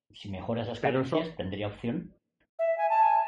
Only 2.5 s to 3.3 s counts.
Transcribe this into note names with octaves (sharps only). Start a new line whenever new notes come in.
E5
G#5
A5
G#5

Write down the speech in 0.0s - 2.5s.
Si mejora esas Pero eso- carencias, tendría opción